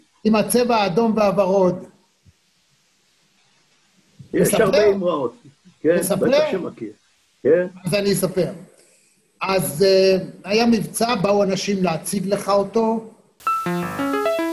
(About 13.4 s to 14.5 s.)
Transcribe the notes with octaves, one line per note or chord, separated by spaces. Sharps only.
E6
F3
G1
C#4
G#4
E5
E4